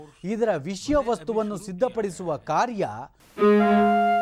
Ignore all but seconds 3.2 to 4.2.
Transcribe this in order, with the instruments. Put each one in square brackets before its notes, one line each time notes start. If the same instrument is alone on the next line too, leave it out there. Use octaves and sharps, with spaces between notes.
[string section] G#3 [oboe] D#5
[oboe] F5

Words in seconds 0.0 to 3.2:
ಇದರ ವಿಷಯ ವಸ್ತುವನ್ನು ಸಿದ್ಧಪಡಿಸುವ ಕಾರ್ಯ